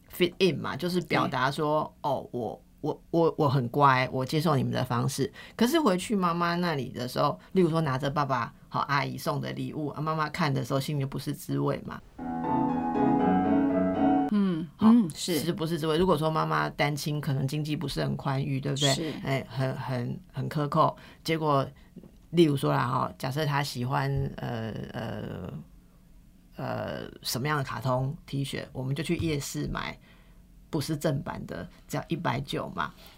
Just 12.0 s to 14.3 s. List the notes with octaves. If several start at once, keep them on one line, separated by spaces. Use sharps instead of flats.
E2
C#3 E3 G#3 B3 A5
E2 G#5
C#3 E3 G#3 B3 G#5
F#2 F#5
D#3 A3 C#4
F#2 E5
D#3 A3 C#4 F#5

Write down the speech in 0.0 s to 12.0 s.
fit in 嘛，就是表达说，哦，我。我我我很乖，我接受你们的方式。可是回去妈妈那里的时候，例如说拿着爸爸好阿姨送的礼物，啊，妈妈看的时候心里不是滋味嘛？